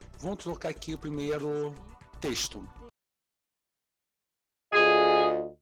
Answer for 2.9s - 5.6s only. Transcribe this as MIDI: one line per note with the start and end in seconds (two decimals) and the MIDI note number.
4.73 5.47 38
4.73 5.47 65
4.73 5.25 68
4.73 5.47 75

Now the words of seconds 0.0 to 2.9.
Vamos trocar aqui o primeiro texto.